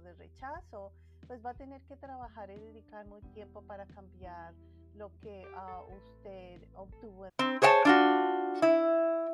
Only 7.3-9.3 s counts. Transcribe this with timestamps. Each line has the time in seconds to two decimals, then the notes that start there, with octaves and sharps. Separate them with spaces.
7.39 C4
7.62 G#4 C5 C#5 F#5 A5
7.85 D4 F4 F#4
8.62 E4